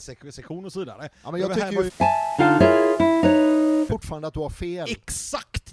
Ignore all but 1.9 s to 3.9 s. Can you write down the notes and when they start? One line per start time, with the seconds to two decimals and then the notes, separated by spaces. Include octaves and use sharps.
2.00 E5 G#5 A5
2.38 D3 D#4 F4 F5 F#5 A5
2.60 E4 F4 G#4 A#4 C#5 E5
3.00 E4
3.23 D#4 B4 C#5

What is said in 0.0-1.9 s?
sek- sektion och så vidare. Ja, men jag Det här tycker ju